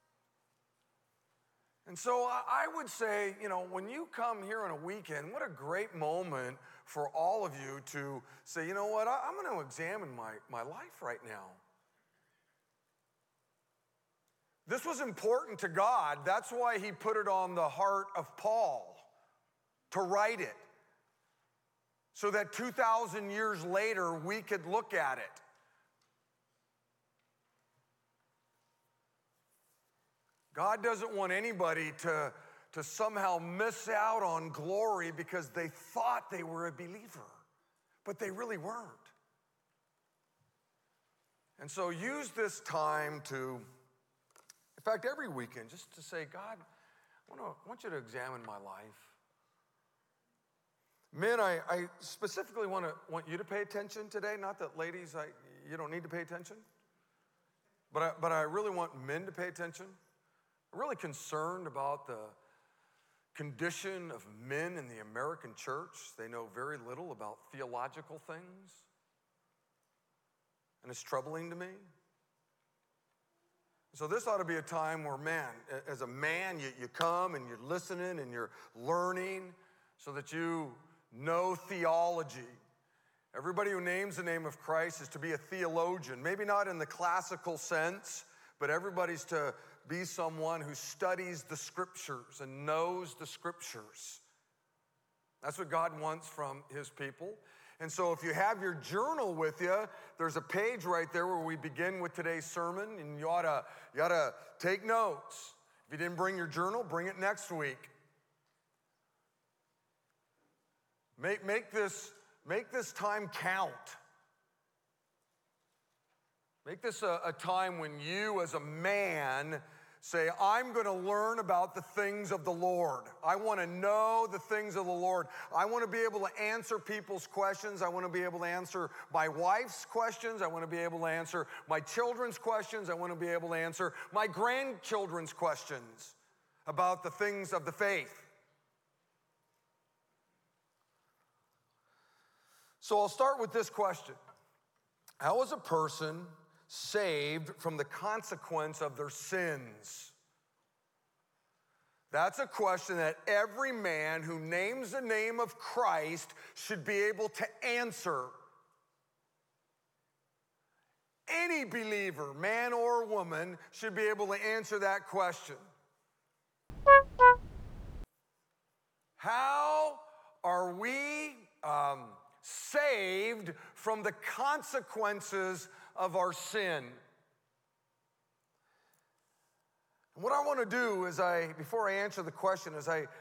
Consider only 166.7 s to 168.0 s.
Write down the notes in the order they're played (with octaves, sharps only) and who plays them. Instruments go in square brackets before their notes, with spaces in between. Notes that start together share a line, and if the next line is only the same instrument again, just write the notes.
[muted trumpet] C#5
B4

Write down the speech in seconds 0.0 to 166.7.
And so I would say, you know, when you come here on a weekend, what a great moment for all of you to say, you know what, I'm going to examine my, my life right now. This was important to God. That's why he put it on the heart of Paul to write it. So that 2,000 years later, we could look at it. God doesn't want anybody to, to somehow miss out on glory because they thought they were a believer, but they really weren't. And so use this time to, fact, every weekend, just to say, God, I, wanna, I want you to examine my life. Men, I, I specifically want, to, want you to pay attention today. Not that ladies, I, you don't need to pay attention. But I, but I really want men to pay attention. I'm really concerned about the condition of men in the American church. They know very little about theological things. And it's troubling to me. So, this ought to be a time where, man, as a man, you, you come and you're listening and you're learning so that you know theology. Everybody who names the name of Christ is to be a theologian, maybe not in the classical sense, but everybody's to be someone who studies the scriptures and knows the scriptures. That's what God wants from his people. And so, if you have your journal with you, there's a page right there where we begin with today's sermon, and you ought to, you ought to take notes. If you didn't bring your journal, bring it next week. Make, make, this, make this time count. Make this a, a time when you, as a man, Say, I'm going to learn about the things of the Lord. I want to know the things of the Lord. I want to be able to answer people's questions. I want to be able to answer my wife's questions. I want to be able to answer my children's questions. I want to be able to answer my grandchildren's questions about the things of the faith. So I'll start with this question How is a person saved from the consequence of their sins? That's a question that every man who names the name of Christ should be able to answer. Any believer, man or woman, should be able to answer that question.